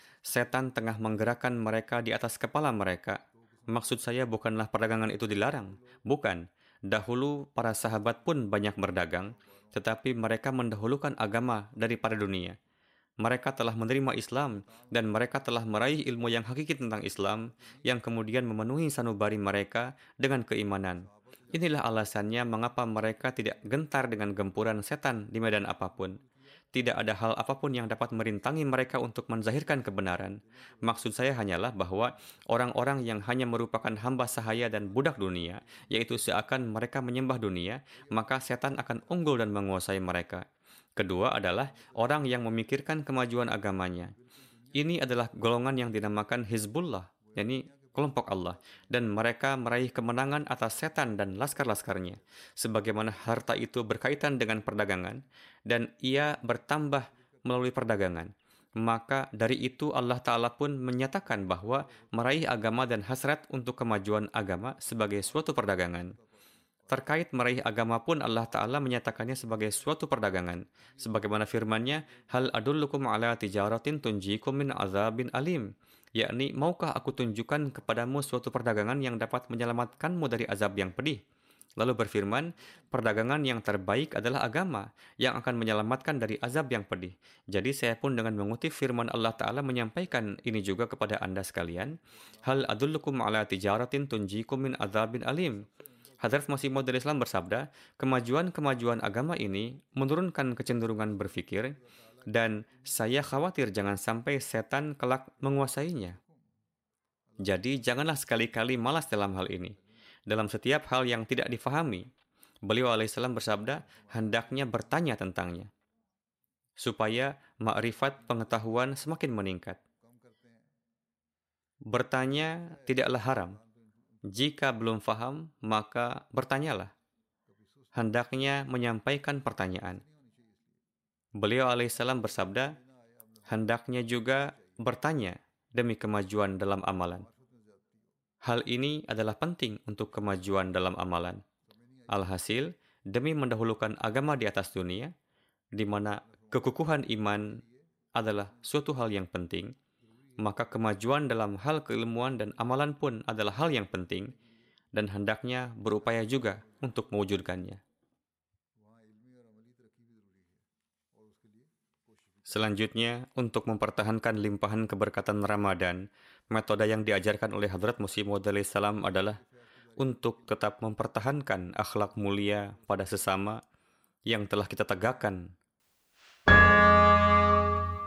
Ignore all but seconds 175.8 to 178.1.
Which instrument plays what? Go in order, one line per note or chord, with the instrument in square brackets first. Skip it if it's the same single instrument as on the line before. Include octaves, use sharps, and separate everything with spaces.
[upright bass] F2 C4 [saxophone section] G#3 [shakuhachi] D6 [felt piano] G#6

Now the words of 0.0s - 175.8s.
Setan tengah menggerakkan mereka di atas kepala mereka. Maksud saya bukanlah perdagangan itu dilarang. Bukan. Dahulu para sahabat pun banyak berdagang, tetapi mereka mendahulukan agama daripada dunia. Mereka telah menerima Islam dan mereka telah meraih ilmu yang hakiki tentang Islam yang kemudian memenuhi sanubari mereka dengan keimanan. Inilah alasannya mengapa mereka tidak gentar dengan gempuran setan di medan apa pun. Tidak ada hal apa pun yang dapat merintangi mereka untuk menzahirkan kebenaran. Maksud saya hanyalah bahwa orang-orang yang hanya merupakan hamba sahaya dan budak dunia, yaitu seakan mereka menyembah dunia, maka setan akan unggul dan menguasai mereka. Kedua adalah orang yang memikirkan kemajuan agamanya. Ini adalah golongan yang dinamakan Hizbullah, yakni kelompok Allah, dan mereka meraih kemenangan atas setan dan laskar-laskarnya, sebagaimana harta itu berkaitan dengan perdagangan, dan ia bertambah melalui perdagangan. Maka dari itu Allah Ta'ala pun menyatakan bahwa meraih agama dan hasrat untuk kemajuan agama sebagai suatu perdagangan. Terkait meraih agama pun Allah Ta'ala menyatakannya sebagai suatu perdagangan. Sebagaimana firmannya, Hal adullukum ala tijaratin tunjikum min azabin alim yakni maukah aku tunjukkan kepadamu suatu perdagangan yang dapat menyelamatkanmu dari azab yang pedih? Lalu berfirman, perdagangan yang terbaik adalah agama yang akan menyelamatkan dari azab yang pedih. Jadi saya pun dengan mengutip firman Allah Ta'ala menyampaikan ini juga kepada anda sekalian. Hal adullukum ala tijaratin tunjikum min azabin alim. Hadrat Masih Maud Islam bersabda, kemajuan-kemajuan agama ini menurunkan kecenderungan berpikir, dan saya khawatir jangan sampai setan kelak menguasainya. Jadi janganlah sekali-kali malas dalam hal ini. Dalam setiap hal yang tidak difahami, beliau alaihissalam bersabda, hendaknya bertanya tentangnya. supaya makrifat pengetahuan semakin meningkat. Bertanya tidaklah haram. Jika belum faham, maka bertanyalah. Hendaknya menyampaikan pertanyaan. Beliau alaihissalam bersabda, hendaknya juga bertanya demi kemajuan dalam amalan. Hal ini adalah penting untuk kemajuan dalam amalan. Alhasil, demi mendahulukan agama di atas dunia, di mana kekukuhan iman adalah suatu hal yang penting, maka kemajuan dalam hal keilmuan dan amalan pun adalah hal yang penting dan hendaknya berupaya juga untuk mewujudkannya. Selanjutnya, untuk mempertahankan limpahan keberkatan Ramadan, metode yang diajarkan oleh Hadrat Musim Maud salam adalah untuk tetap mempertahankan akhlak mulia pada sesama yang telah kita tegakkan